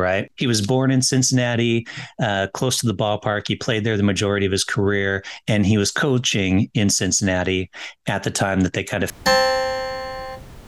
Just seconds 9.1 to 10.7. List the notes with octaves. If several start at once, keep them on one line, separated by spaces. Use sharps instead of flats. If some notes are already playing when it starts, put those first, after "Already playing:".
C4 A5